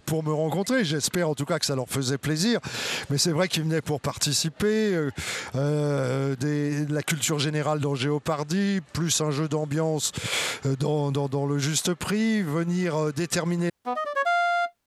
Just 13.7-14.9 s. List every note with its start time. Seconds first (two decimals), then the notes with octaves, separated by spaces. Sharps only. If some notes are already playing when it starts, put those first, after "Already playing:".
13.86 B3
13.96 D#5
14.06 D5
14.16 C#5
14.26 F5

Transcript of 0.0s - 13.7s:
pour me rencontrer. J'espère en tout cas que ça leur faisait plaisir. Mais c'est vrai qu'ils venaient pour participer. Euh, des, de la culture générale dans Géopardy, plus un jeu d'ambiance euh, dans, le juste prix, venir euh, déterminer